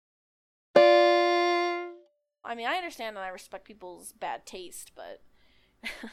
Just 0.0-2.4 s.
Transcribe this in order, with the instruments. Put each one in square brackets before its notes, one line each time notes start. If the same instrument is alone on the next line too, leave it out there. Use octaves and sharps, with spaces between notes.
[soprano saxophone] F4 [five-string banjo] D5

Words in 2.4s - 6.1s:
I mean, I understand and I respect people's bad taste, but